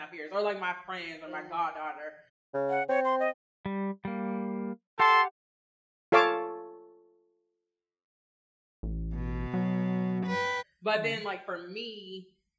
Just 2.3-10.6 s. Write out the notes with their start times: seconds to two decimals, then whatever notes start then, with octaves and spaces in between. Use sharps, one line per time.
2.54 C#3
2.70 F#5
2.89 C4 C#5
3.05 C6
3.20 D#5
3.66 G3
4.05 G3 A#3
5.00 G4 A4 F#5 A5 C6 D6
6.12 F4 A4 C#5 F5 A5 D6
8.83 A1
9.15 B2
9.54 F#3
10.26 B4 G5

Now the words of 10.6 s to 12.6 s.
But then, mm. like for me,